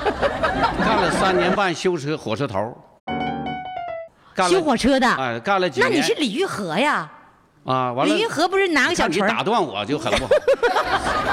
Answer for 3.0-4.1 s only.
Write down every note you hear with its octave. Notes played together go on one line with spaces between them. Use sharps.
D#2 D3 F#3 A#3 C#4 F#5
F#5
G5
F#5
F#5
F5
E5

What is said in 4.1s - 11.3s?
干了修火车的。哎，干了几那。你是李玉和呀？啊，完了。李玉和不是拿个小锤你打断我就很不好。